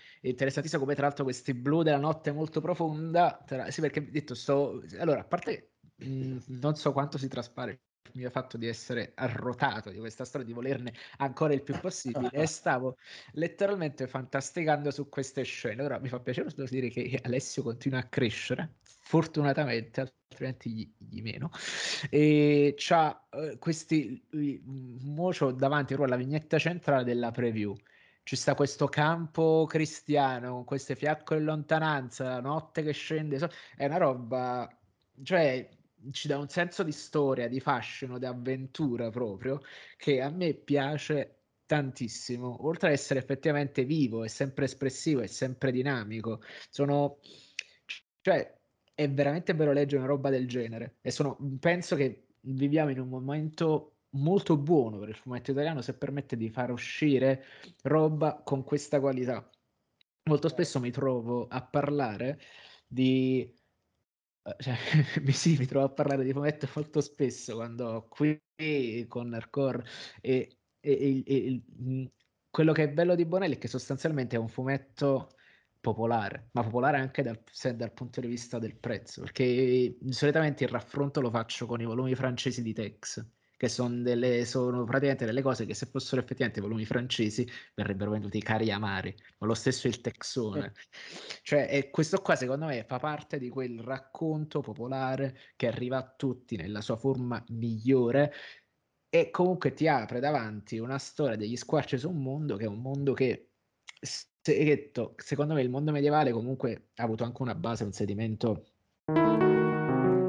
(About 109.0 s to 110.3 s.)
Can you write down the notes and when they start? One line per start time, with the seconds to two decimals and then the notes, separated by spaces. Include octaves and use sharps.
109.08 D#3
109.16 E4
109.24 A3
109.41 D#3 F#4
109.56 D#3
109.72 D#3
109.89 C3
110.04 F#3